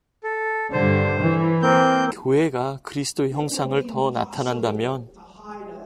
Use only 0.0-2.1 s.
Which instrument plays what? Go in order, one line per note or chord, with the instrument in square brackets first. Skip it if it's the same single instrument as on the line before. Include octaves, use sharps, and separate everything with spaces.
[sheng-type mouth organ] A4
[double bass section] G2 D3 [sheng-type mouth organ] C5
[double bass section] E3
[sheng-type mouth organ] A#3 C4 G6